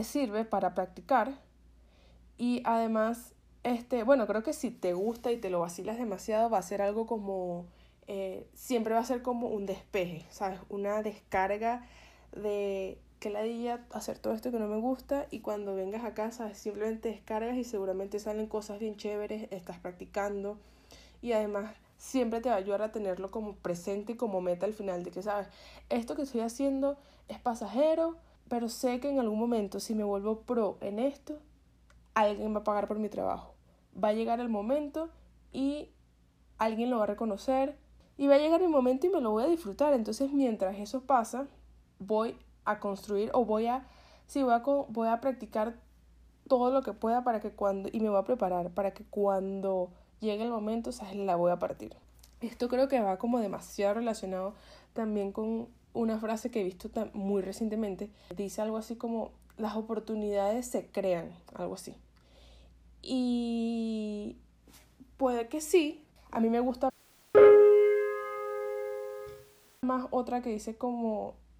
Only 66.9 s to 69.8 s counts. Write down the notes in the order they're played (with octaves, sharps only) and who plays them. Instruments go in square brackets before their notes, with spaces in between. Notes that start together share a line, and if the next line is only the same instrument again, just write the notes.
[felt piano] G#4 C5